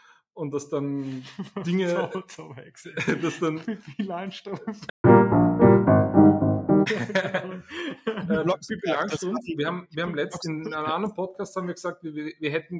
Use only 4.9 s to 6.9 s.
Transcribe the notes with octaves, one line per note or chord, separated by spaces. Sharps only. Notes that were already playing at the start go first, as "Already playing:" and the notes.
A#2 G3 A#3
A#1
A#2 G3 A#3
G#1
G#2 D#3 G3
G#1
D#3 G3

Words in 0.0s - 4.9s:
Und dass dann Dinge, Zauber, Hex, dass dann Pippi Langstrumpf.